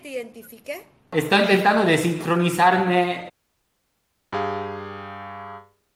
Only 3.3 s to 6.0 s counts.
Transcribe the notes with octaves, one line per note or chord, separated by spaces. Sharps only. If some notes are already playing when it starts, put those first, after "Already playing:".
G2 G4 G#4 F5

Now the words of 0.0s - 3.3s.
te identifique? Estoy intentando de sincronizarme